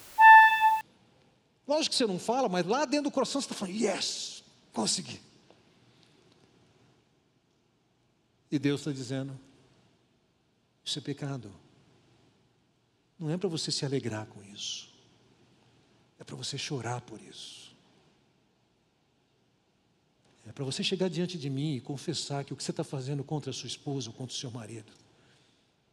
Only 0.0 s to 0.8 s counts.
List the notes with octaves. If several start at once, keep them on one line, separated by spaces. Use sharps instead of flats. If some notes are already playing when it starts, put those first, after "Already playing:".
A5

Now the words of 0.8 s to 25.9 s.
Lógico que você não fala, mas lá dentro do coração você está falando: Yes, consegui. E Deus está dizendo: Isso é pecado. Não é para você se alegrar com isso, é para você chorar por isso. É para você chegar diante de mim e confessar que o que você está fazendo contra a sua esposa ou contra o seu marido